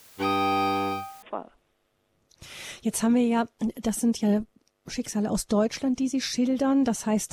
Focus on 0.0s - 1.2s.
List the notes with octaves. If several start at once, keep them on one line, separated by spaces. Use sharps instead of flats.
G2 G5 D#6